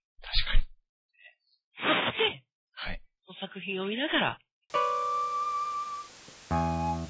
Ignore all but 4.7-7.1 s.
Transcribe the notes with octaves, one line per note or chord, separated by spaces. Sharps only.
B4 C#5 D5 D6
E2 G#5